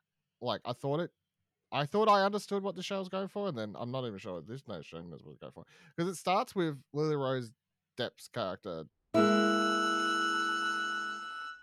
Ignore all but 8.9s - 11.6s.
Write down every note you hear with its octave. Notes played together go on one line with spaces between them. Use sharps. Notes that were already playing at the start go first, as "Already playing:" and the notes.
G#3 A#3 E4 E6 F#6